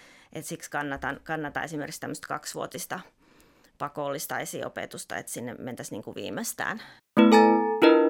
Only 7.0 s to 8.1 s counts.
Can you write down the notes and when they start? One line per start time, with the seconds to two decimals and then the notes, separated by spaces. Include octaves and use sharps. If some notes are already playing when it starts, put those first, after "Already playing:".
7.17 A3 B3 E4 B4
7.32 A4 G#5 A#5 A6
7.82 D4 E4 F4 A#4 B4 D#5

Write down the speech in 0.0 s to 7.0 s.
että siksi kannatan, kannatan esimerkiksi tämmöistä kaksivuotista pakollista esiopetusta, että sinne mentäisiin niin kuin viimeistään